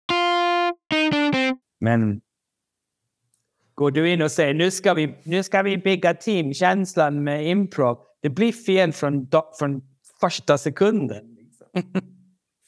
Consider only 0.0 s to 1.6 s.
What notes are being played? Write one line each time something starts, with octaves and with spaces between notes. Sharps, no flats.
F4
D#4
D4
C4